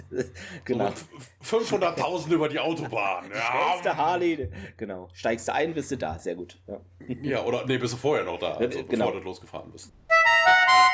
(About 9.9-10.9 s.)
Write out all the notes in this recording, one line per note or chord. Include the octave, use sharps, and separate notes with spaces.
E5
A#5
F#5
C6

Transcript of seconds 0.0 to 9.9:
genau. 500.000 über die Autobahn. Ja. Harley. Genau. Steigst du ein, bist du da. Sehr gut. Ja, ja oder nee, bist du vorher noch da, also, genau. bevor du losgefahren bist.